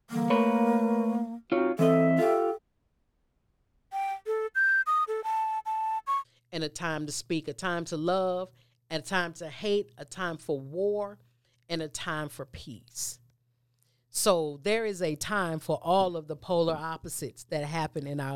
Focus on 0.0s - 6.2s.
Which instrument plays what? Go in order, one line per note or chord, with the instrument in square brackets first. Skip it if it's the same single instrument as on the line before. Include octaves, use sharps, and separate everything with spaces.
[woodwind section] D3 E3 G3 [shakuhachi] A#3
[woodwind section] A3 [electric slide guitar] A#4 B4 C#5
[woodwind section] C4 D#4 F#4 [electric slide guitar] F4 C#5
[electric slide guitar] E3 C4 D#5 [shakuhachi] A4 [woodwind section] E5
[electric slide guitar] F4 G4 [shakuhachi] A4
[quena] G5
A4
G6
D#6
A4
A5
A5
C#6